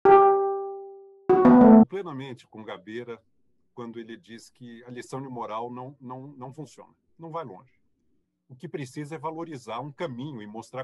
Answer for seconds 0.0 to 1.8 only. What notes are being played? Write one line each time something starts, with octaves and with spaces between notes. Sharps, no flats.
G4
F#4
B3
A3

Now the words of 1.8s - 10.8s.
plenamente com Gabeira quando ele diz que a lição de moral não, não, não funciona, não vai longe o que precisa é valorizar um caminho e mostrar